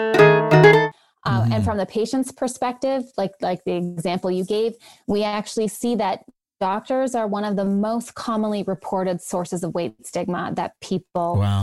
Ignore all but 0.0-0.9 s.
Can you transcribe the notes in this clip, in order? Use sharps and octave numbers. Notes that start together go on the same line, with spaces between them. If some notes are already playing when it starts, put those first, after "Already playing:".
Already playing: A3
F#4
D#3 G#4
D#3 F#4
G#4
A4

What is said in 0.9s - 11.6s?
Um, mm-hmm. And from the patient's perspective, like like the example you gave, we actually see that doctors are one of the most commonly reported sources of weight stigma that people wow.